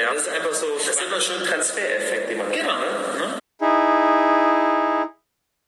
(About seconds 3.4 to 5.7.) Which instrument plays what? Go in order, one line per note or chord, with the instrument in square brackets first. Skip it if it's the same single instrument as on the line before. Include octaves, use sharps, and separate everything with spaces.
[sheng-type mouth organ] D#4 E4 G#4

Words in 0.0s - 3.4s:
Ja. Das ist einfach so Das ist immer schon ein Transfereffekt, den man hat. Genau, ne?